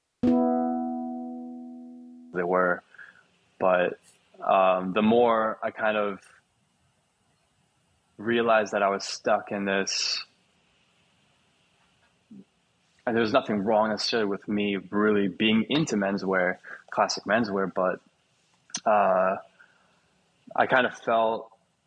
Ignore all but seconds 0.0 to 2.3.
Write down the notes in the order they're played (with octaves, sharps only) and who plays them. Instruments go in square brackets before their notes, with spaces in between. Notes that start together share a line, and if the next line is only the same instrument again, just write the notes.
[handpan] B3 E4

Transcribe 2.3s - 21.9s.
they were. But um, the more I kind of realized that I was stuck in this, and there was nothing wrong necessarily with me really being into menswear, classic menswear, but uh, I kind of felt